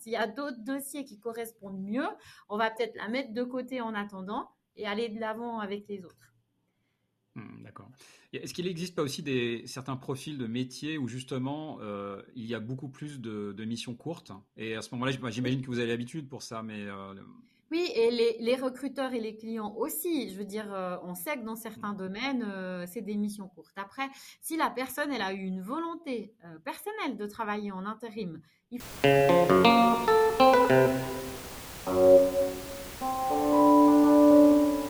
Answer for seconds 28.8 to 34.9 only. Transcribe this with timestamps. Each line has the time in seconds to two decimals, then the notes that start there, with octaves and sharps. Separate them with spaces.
29.04 C#3
29.29 F3
29.50 F#2
29.65 A#3
30.08 A4
30.40 C4
30.54 B4
30.70 C3
31.87 F#2
33.01 C4
33.30 D3
33.52 B4
33.87 D4
34.03 D4
34.31 C#4
34.51 C#4